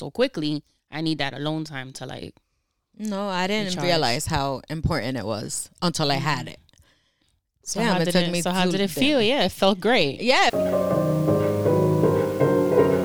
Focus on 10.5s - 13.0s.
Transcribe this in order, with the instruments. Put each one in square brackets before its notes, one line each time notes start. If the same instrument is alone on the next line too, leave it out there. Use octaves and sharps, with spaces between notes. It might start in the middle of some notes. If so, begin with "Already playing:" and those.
[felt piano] F#2 C#5 D#5
C5 D5
D#3 G3 C5 D5
G#2 C5 D5
D#3 F#3 B4 C#5
G2 A#4 C5
D3 F#3 A#4 C5
B4
F#2 A#4 C5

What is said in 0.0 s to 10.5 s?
so quickly, I need that alone time to like. no, I didn't Recharge. realize how important it was until I had it. So Damn, how it did took it, me so how did it feel? Yeah, it felt great. Yeah,